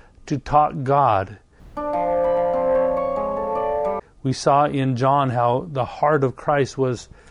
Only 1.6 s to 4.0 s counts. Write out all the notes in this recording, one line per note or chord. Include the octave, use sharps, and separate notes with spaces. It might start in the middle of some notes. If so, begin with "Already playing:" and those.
D4
F3
B5
F5
C4
C#5
C#6
G#3
A4
D5
G3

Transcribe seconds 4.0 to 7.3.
We saw in John how the heart of Christ was